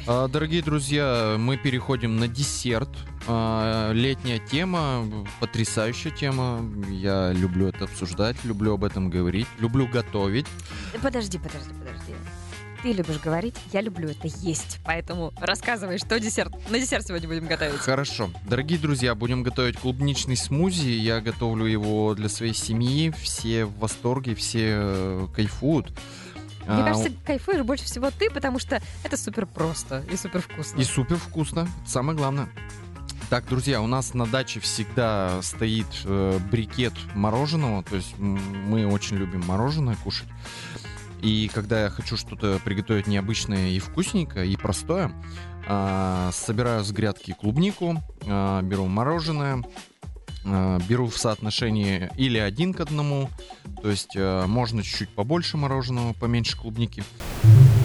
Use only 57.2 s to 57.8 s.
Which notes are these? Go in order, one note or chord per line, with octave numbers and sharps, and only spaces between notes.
A2
C3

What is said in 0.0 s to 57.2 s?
А, Дорогие друзья, мы переходим на десерт. А, Летняя тема, потрясающая тема. Я люблю это обсуждать, люблю об этом говорить, люблю готовить. Подожди, подожди, подожди. Ты любишь говорить, я люблю это есть. Поэтому рассказывай, что десерт. На десерт сегодня будем готовить. Хорошо. Дорогие друзья, будем готовить клубничный смузи. Я готовлю его для своей семьи. Все в восторге, все э, кайфуют. Мне А, кажется, кайфуешь больше всего ты, потому что это супер просто и супер вкусно. И супер вкусно. Самое главное. Так, друзья, у нас на даче всегда стоит э, брикет мороженого. То есть мы очень любим мороженое кушать. И когда я хочу что-то приготовить необычное и вкусненькое, и простое, а, собираю с грядки клубнику, а, беру мороженое, а, беру в соотношении или один к одному, то есть э, можно чуть-чуть побольше мороженого, поменьше клубники.